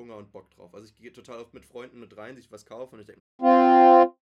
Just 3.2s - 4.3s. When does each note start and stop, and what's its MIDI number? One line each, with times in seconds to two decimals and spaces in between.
3.42 4.02 60
3.42 4.02 65